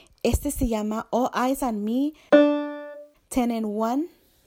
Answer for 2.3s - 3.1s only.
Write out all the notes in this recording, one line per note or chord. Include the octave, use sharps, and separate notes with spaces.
D4